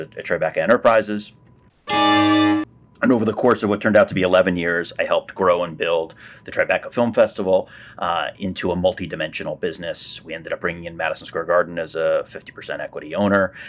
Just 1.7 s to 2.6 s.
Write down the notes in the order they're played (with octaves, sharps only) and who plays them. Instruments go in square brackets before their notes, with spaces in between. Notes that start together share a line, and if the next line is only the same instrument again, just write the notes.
[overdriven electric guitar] D#4 G#4 [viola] D5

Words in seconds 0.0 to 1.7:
at, at Tribeca Enterprises.